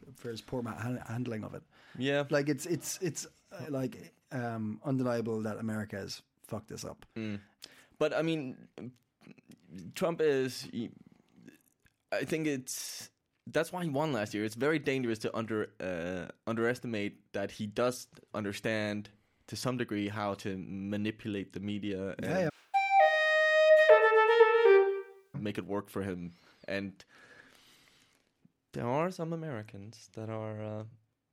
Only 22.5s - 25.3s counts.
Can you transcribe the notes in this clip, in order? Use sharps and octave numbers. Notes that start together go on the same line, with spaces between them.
G5
D#5
D#5
A4
A4
A4
A#4
A4
A#4
G4